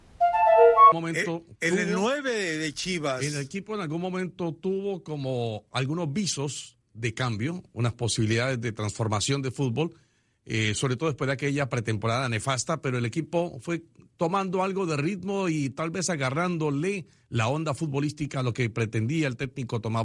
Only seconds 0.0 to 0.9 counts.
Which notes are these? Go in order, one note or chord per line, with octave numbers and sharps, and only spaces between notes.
F5
A5
E5
A#4
C#6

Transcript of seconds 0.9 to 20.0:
momento. En el 9 de Chivas. El equipo en algún momento tuvo como algunos visos de cambio, unas posibilidades de transformación de fútbol. eh, sobre todo después de aquella pretemporada nefasta, pero el equipo fue tomando algo de ritmo y tal vez agarrándole la onda futbolística a lo que pretendía el técnico Tomás